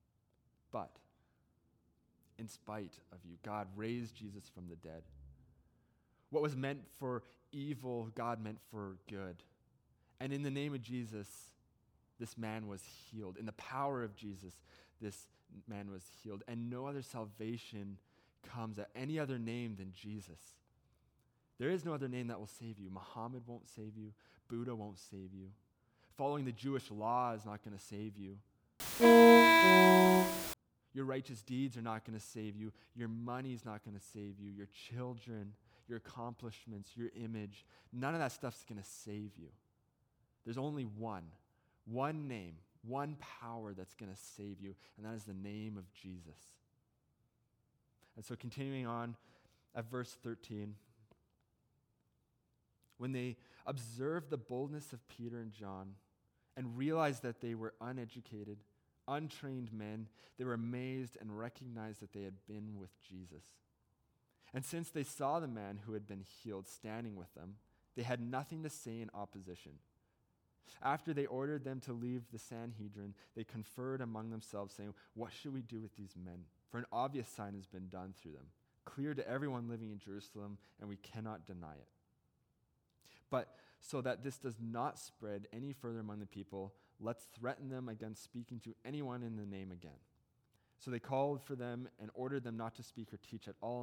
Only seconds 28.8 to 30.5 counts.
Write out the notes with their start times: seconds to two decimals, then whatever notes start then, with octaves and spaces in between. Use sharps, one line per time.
29.02 A#3 E4
29.63 F#3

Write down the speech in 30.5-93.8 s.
Your righteous deeds are not going to save you. Your money is not going to save you. Your children, your accomplishments, your image, none of that stuff's going to save you. There's only one, one name, one power that's going to save you, and that is the name of Jesus. And so, continuing on at verse 13, when they observed the boldness of Peter and John and realized that they were uneducated, untrained men, they were amazed and recognized that they had been with Jesus. And since they saw the man who had been healed standing with them, they had nothing to say in opposition. After they ordered them to leave the Sanhedrin, they conferred among themselves, saying, What should we do with these men? For an obvious sign has been done through them, clear to everyone living in Jerusalem, and we cannot deny it. But so that this does not spread any further among the people, let's threaten them against speaking to anyone in the name again. So they called for them and ordered them not to speak or teach at all